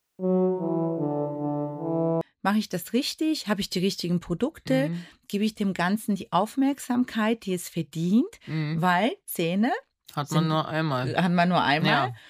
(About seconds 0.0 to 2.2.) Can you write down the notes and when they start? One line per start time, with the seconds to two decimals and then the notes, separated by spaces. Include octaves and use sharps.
0.20 F#3
0.59 E3
0.98 D3
1.38 D3
1.77 E3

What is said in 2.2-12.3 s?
mache ich das richtig? Habe ich die richtigen Produkte? Gebe ich dem Ganzen die Aufmerksamkeit, die es verdient? Weil Zähne hat man sind, nur einmal. Hat man nur einmal ja.